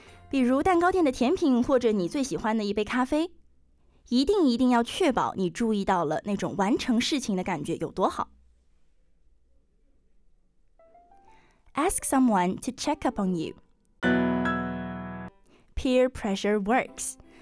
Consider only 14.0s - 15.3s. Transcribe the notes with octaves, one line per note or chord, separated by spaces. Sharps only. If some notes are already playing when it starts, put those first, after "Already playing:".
E2 B2 F#3 B3 E4 F#6 A6
E6 G#6